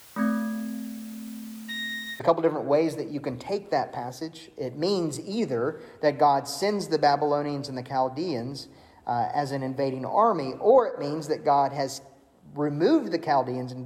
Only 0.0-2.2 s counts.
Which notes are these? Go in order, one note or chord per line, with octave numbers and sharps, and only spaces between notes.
A3 C4 G#6
A#6